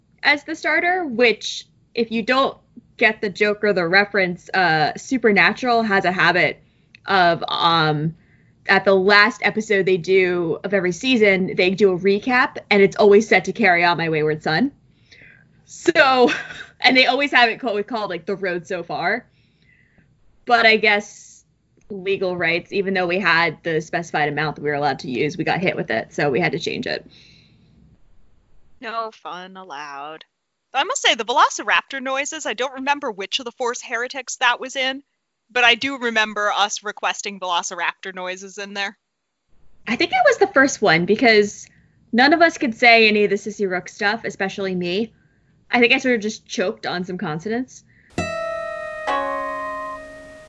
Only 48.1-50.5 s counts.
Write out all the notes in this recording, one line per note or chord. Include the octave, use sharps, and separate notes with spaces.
D#5 E5
C#4 F#4 C#5 C6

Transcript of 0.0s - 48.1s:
as the starter, which if you don't get the joke or the reference, uh, Supernatural has a habit of um at the last episode they do of every season, they do a recap, and it's always set to carry on my wayward son. So, and they always have it called, called like the road so far. But I guess legal rights, even though we had the specified amount that we were allowed to use, we got hit with it, so we had to change it. no fun allowed. I must say, the Velociraptor noises, I don't remember which of the Force Heretics that was in, but I do remember us requesting Velociraptor noises in there. I think it was the first one because none of us could say any of the Sissy Rook stuff, especially me. I think I sort of just choked on some consonants.